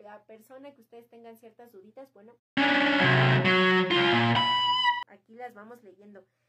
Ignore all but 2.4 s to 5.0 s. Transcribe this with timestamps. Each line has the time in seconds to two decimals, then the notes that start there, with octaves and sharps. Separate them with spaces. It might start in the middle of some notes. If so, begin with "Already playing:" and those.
2.58 C#4 D4
3.00 C3 F#3
3.45 F#3
3.91 C#2 F4
4.12 A#2
4.36 B5